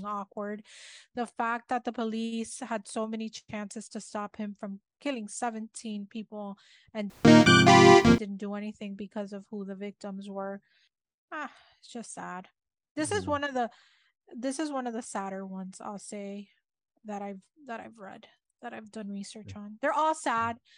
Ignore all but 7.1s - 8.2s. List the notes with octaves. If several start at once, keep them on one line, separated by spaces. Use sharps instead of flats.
A#2 D#3 A#3 D#4
G#2 C3 F3 D6 F#6 G6
F4 G4 B5
G1 F2 A#3